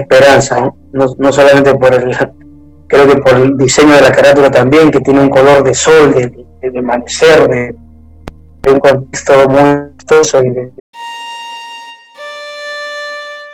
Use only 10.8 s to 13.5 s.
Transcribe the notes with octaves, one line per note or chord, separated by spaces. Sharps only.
A#5
D5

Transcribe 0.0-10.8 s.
esperanza, ¿no? no, solamente por el, creo que por el diseño de la carátula también, que tiene un color de sol, de, de, amanecer, de, un contexto muy vistoso y de,